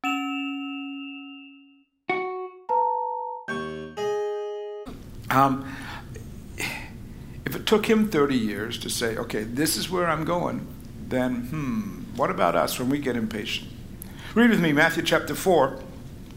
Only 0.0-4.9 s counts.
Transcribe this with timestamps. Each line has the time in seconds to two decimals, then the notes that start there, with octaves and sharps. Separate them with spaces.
0.04 C#4 E7 F7
2.09 F#4
2.69 B4 A5 A#5
3.48 D#2 C#6 G6
3.97 G#4 D#5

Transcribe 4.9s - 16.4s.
Um, if it took him 30 years to say, okay, this is where I'm going, then, hmm, what about us when we get impatient? Read with me Matthew chapter 4,